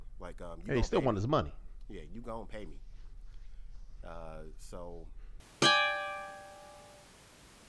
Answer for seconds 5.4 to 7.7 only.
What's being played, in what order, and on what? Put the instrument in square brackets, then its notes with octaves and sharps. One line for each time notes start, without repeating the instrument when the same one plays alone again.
[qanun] D5 G5 G#5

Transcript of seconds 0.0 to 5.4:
Like um, you Hey, he still won me. his money. Yeah, you gonna pay me. Uh, so